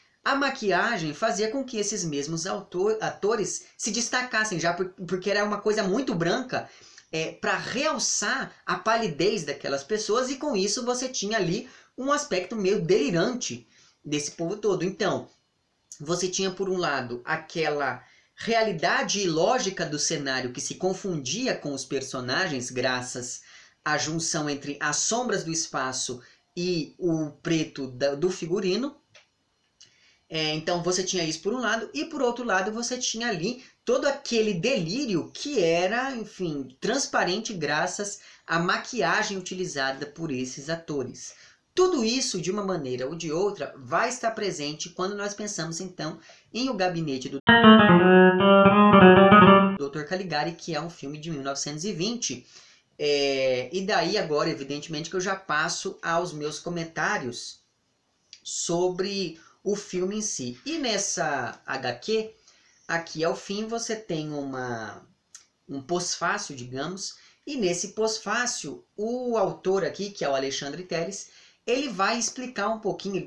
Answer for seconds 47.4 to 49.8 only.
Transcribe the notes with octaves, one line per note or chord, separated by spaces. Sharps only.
A#3
A3
G#3
F3
F#3
G3
G3
G#3
G3
F#3
G3
G#3
F#3
G3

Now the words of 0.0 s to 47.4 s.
a maquiagem fazia com que esses mesmos autor, atores se destacassem já por, porque era uma coisa muito branca é, para realçar a palidez daquelas pessoas e com isso você tinha ali um aspecto meio delirante desse povo todo. Então, você tinha por um lado aquela realidade e lógica do cenário que se confundia com os personagens graças à junção entre as sombras do espaço e o preto do figurino, é, então você tinha isso por um lado, e por outro lado você tinha ali todo aquele delírio que era, enfim, transparente graças à maquiagem utilizada por esses atores. Tudo isso, de uma maneira ou de outra, vai estar presente quando nós pensamos então em O Gabinete do